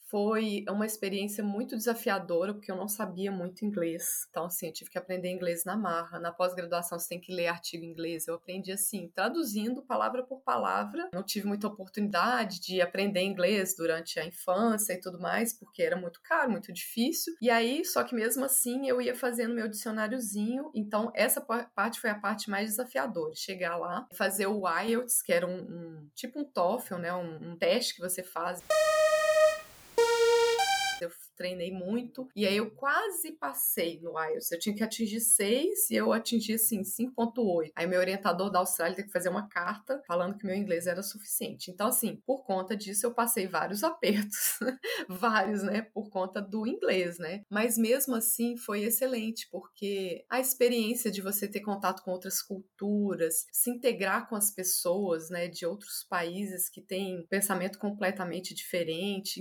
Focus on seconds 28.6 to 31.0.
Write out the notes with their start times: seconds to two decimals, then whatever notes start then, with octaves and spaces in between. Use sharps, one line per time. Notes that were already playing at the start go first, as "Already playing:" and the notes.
28.70 D#5
29.98 A#4
30.59 G5